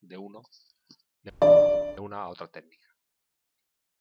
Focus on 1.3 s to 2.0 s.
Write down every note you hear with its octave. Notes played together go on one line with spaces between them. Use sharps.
D5